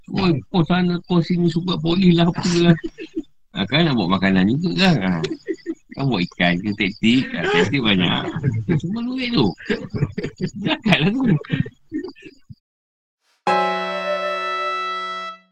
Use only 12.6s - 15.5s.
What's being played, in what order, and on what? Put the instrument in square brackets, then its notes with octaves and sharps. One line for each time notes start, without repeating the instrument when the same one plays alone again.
[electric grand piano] F#3 C5 [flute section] D5 [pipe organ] E5 [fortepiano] G#5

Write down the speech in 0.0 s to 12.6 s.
Oh, kau sana, kau sini, suka polis lah, apa lah. Ha, kan nak buat makanan juga kan. Ha. Kan buat ikan ke tekstik. Ha, tekstik banyak. Semua duit tu. Zakat lah tu.